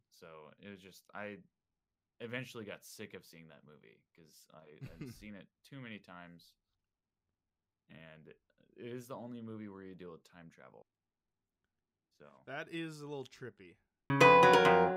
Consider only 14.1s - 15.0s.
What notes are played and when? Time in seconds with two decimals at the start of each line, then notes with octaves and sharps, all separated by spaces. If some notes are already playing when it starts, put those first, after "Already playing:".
Already playing: C#3
14.20 F2 B4
14.43 F#3
14.53 A#4
14.65 F2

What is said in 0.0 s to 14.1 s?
So it was just I eventually got sick of seeing that movie because I had seen it too many times, and it is the only movie where you deal with time travel. So That is a little trippy.